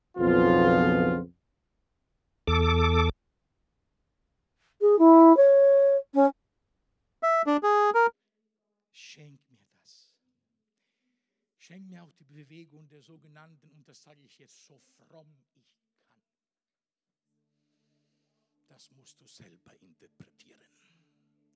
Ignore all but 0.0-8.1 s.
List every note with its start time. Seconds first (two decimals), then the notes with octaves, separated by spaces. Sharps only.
0.18 B1 F2 C#3 F3 B3 F4
2.47 E2 A4 D6
4.81 G#4
4.99 E4
5.37 C#5
6.14 C#4
7.23 E5
7.46 D4
7.63 G#4
7.94 A#4